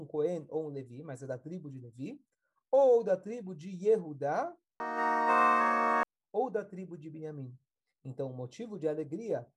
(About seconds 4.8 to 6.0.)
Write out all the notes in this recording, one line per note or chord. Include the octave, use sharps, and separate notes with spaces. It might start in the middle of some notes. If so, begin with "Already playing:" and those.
Already playing: A#3 D#4 F#4
A#5
C5
C#5